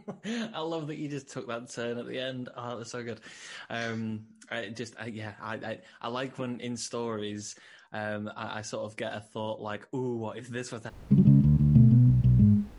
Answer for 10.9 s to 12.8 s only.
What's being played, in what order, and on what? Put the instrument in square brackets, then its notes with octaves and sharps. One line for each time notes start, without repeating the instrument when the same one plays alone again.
[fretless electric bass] C#3 G#3
F#3
C#3 G#3
D2
D2
B2 A3
B2
B1
B1
G#2 G#3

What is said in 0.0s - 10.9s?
I love that you just took that turn at the end. Oh, that's so good. Um, I just, I, yeah, I, I, I like when in stories, um, I, I, sort of get a thought like, "Ooh, what if this was to